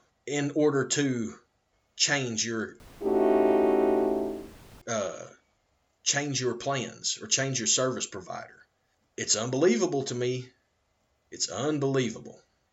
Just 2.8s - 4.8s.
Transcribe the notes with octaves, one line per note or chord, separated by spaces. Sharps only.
A3 C#4 D#4 E4 F#4 G4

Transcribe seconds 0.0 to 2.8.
in order to change your